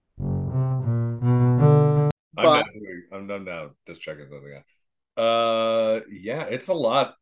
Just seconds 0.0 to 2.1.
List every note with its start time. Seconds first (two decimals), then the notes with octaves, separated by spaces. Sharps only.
0.20 F#1
0.52 C3
0.83 A#2
1.22 B2
1.58 D3